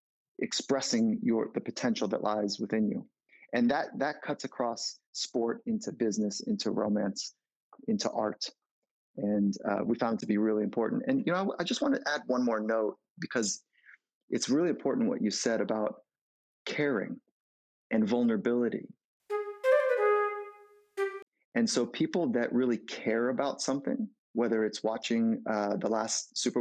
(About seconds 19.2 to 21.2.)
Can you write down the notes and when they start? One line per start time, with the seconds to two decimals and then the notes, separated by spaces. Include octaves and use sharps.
19.30 G#4
19.64 C5
19.72 D5
19.80 C5
19.89 B4
19.97 G#4
20.97 G4